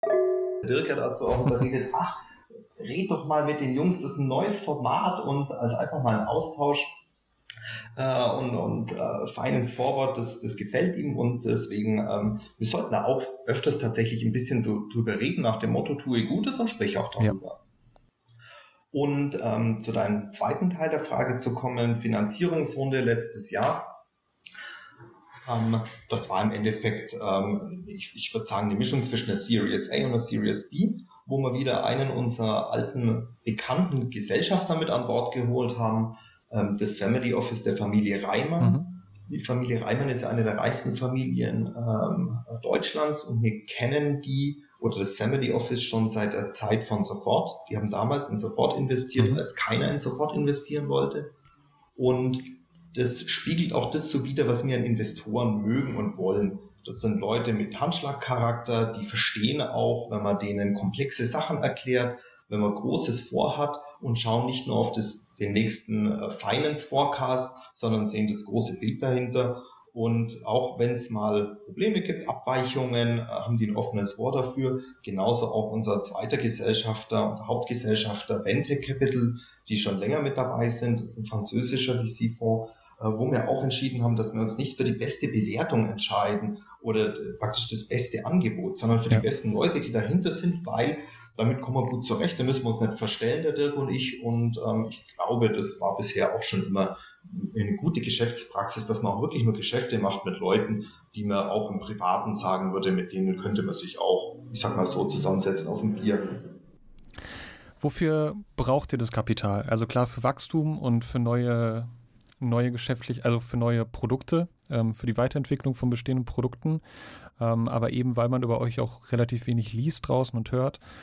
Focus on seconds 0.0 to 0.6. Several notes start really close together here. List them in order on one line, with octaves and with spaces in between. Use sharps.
E5 G#4 D#5 F#4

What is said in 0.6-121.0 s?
Dirk ja dazu auch überredet, ach, red doch mal mit den Jungs, das ist ein neues Format und als einfach mal ein Austausch äh, und, und äh, Finance Forward, das, das gefällt ihm und deswegen, ähm, wir sollten da auch öfters tatsächlich ein bisschen so drüber reden, nach dem Motto, tue Gutes und spreche auch darüber. Ja. Und ähm, zu deinem zweiten Teil der Frage zu kommen, Finanzierungsrunde letztes Jahr. Ähm, das war im Endeffekt, ähm, ich, ich würde sagen, eine Mischung zwischen der Series A und der Series B, wo wir wieder einen unserer alten bekannten Gesellschafter mit an Bord geholt haben, ähm, das Family Office der Familie Reimann. Mhm. Die Familie Reimann ist eine der reichsten Familien ähm, Deutschlands und wir kennen die oder das Family Office schon seit der Zeit von Sofort. Die haben damals in Sofort investiert, mhm. als keiner in Sofort investieren wollte. Und das spiegelt auch das so wider, was wir an Investoren mögen und wollen. Das sind Leute mit Handschlagcharakter, die verstehen auch, wenn man denen komplexe Sachen erklärt, wenn man Großes vorhat und schauen nicht nur auf das, den nächsten äh, Finance Forecast, sondern sehen das große Bild dahinter. Und auch wenn es mal Probleme gibt, Abweichungen, äh, haben die ein offenes Wort dafür. Genauso auch unser zweiter Gesellschafter, unser Hauptgesellschafter Vente Capital, die schon länger mit dabei sind. Das ist ein französischer VC-Fonds, äh, wo wir auch entschieden haben, dass wir uns nicht für die beste Bewertung entscheiden oder praktisch das beste Angebot, sondern für ja. die besten Leute, die dahinter sind, weil damit kommen wir gut zurecht, da müssen wir uns nicht verstellen, der Dirk und ich. Und ähm, ich glaube, das war bisher auch schon immer eine gute Geschäftspraxis, dass man auch wirklich nur Geschäfte macht mit Leuten, die man auch im Privaten sagen würde, mit denen könnte man sich auch, ich sag mal so, zusammensetzen auf ein Bier. Wofür braucht ihr das Kapital? Also klar für Wachstum und für neue neue geschäftlich, also für neue Produkte, ähm, für die Weiterentwicklung von bestehenden Produkten. Ähm, aber eben, weil man über euch auch relativ wenig liest draußen und hört,